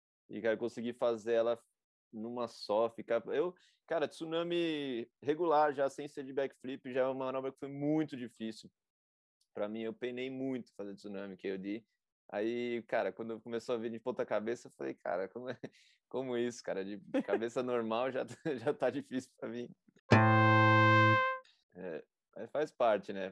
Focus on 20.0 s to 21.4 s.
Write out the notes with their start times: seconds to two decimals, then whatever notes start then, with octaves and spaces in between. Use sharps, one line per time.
20.12 A2 C5